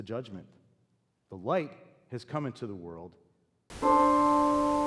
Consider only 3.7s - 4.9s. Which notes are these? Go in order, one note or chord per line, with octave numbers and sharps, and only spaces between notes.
D4 A4 C5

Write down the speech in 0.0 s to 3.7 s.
judgment. The light has come into the world,